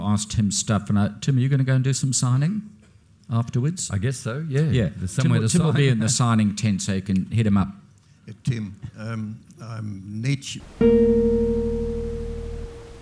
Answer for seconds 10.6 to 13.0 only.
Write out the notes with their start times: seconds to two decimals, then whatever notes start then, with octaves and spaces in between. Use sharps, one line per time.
10.81 D#1 A3 A#3 A#4